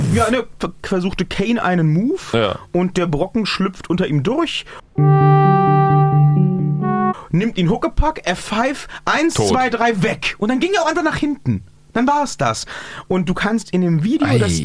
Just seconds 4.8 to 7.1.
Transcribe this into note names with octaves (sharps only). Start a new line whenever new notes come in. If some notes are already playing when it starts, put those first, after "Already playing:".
D3 G4
D3
F#3
D3
D3
D3
F#3
D3
G#3 F#4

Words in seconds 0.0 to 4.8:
ja, ne, ver- versuchte Kane einen Move Ja. und der Brocken schlüpft unter ihm durch,